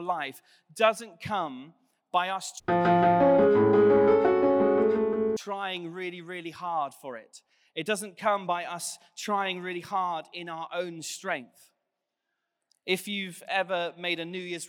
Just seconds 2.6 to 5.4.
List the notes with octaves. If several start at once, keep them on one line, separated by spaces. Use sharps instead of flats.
F3
F3
F3
C#4
G#3
A2
G#3
C#4
A4
F#4
C#4
G#3
A3
A3
A3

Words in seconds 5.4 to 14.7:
trying really, really hard for it. It doesn't come by us trying really hard in our own strength. If you've ever made a New Year's